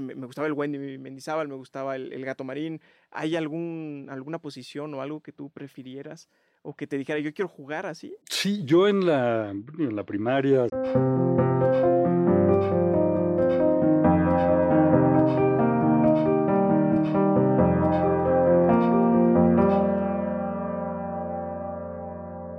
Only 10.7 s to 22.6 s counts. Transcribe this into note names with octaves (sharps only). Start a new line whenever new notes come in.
C4
C3
F3
C3
C4
F4
F3
G2
G4
F3
D#4
F3
C4
D#4
D#3
F2
C4
D#4
D#3
C3
D#4
G4
A#3
D#3
D#4
G4
G3
D#3
D#3
G3
C3
F2
D#4
G4
C4
F3
A#3
G4
F3
F2
G3